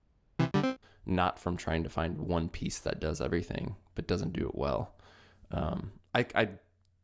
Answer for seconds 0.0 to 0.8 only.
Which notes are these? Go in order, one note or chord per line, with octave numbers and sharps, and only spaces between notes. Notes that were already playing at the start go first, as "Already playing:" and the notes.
C3 E3
D3 G3
C4